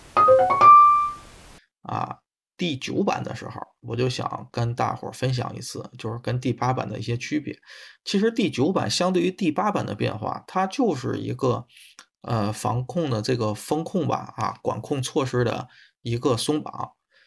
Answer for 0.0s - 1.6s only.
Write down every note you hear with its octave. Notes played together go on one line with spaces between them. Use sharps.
D#6
C5
F#5
C#6
D6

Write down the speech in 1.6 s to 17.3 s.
啊，第九版的时候，我就想跟大伙儿分享一次，就是跟第八版的一些区别。其实第九版相对于第八版的变化，它就是一个呃防控的这个风控吧啊，管控措施的一个松绑。